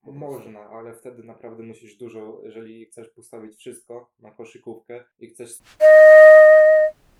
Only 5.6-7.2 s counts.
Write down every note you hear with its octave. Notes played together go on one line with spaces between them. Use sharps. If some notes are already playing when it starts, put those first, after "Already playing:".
D#5